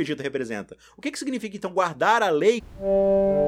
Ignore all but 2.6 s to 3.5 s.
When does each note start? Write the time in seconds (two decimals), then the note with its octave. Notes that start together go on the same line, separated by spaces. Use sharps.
2.77 G3
3.23 D3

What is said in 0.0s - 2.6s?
Egito representa. O que, que significa, então, guardar a lei